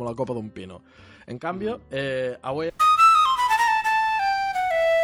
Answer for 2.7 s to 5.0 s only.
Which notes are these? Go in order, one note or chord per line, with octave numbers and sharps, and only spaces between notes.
D#6
E6
D#6
C6
B5
A5
A#5
A5
A5
G5
F#5
E5